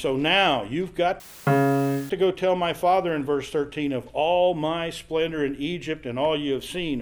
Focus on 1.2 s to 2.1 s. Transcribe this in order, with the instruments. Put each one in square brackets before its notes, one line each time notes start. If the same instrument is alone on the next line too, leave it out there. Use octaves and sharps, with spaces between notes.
[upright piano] C#3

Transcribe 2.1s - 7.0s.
to go tell my father in verse 13 of all my splendor in Egypt and all you have seen.